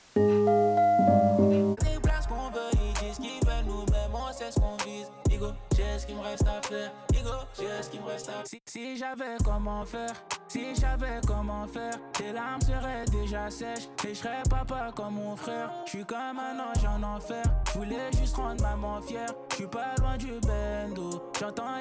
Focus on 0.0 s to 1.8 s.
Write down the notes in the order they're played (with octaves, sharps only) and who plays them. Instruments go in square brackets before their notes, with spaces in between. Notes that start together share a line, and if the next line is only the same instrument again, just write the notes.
[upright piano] G#2 [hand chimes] G#4
[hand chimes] F5
F5
[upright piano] G2
[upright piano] G#2 [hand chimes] D5
[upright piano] G#2 [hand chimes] G4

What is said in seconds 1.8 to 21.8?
des blagues qu'on veut, ils disent qu'ils veulent nous-mêmes, on sait ce qu'on vise. Igo, j'ai ce qu'il me reste à faire. Igo, j'ai ce qu'il me reste à faire. Si, j'avais comment faire, si j'avais comment faire, tes larmes seraient déjà sèches. Et je serais papa comme mon frère. Je suis comme un ange en enfer. Voulais juste rendre maman fière. Je suis pas loin du J'entends